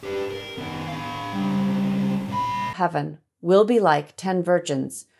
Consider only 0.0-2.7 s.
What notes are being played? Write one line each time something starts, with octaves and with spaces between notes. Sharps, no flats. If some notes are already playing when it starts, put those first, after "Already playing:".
G4 B4
A#4
D#3 B3
D4 F5
C#2 G3
A#2 B5